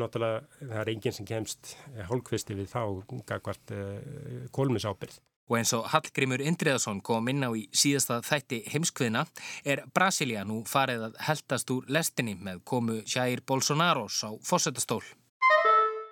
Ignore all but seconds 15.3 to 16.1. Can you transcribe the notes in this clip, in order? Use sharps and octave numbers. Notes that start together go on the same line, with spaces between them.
C6
D#5
E5
A4